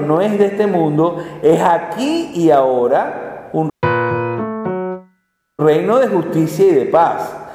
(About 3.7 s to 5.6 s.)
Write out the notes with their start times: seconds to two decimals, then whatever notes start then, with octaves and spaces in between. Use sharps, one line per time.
3.83 A#2 B4
4.10 A#2
4.38 A3
4.65 F#3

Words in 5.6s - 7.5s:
reino de justicia y de paz,